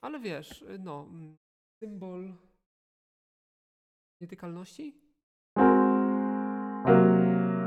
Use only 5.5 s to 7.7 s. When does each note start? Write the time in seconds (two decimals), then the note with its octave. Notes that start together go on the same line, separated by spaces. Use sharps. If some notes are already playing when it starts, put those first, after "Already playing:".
5.56 G#3 C4 F#4 A#4
6.85 C3 F#3 A#3